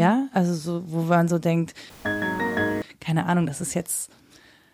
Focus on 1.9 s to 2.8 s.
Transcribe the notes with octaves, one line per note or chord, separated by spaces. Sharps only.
G#2 G#6
F#3 G#6
A#3 A#6
G#2 G#6